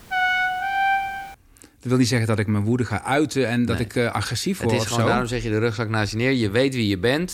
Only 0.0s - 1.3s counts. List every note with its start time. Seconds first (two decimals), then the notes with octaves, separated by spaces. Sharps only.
0.12 F#5
0.62 G5